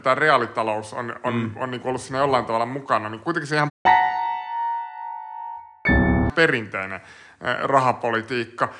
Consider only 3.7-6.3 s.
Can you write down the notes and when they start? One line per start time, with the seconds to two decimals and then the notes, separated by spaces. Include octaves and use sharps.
3.85 F#5 A5 A#5 A#6 B6
5.85 D1 B1 A6 C#7